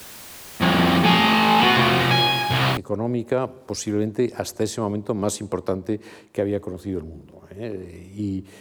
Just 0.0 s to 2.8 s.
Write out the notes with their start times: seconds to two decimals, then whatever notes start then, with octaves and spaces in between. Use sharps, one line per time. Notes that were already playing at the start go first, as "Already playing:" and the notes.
0.61 C2 F2
1.04 A3 G#5
1.60 B3 F#4
1.77 C3 F4
2.11 G#5
2.51 C2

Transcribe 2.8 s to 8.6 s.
económica posiblemente hasta ese momento más importante que había conocido el mundo. ¿eh?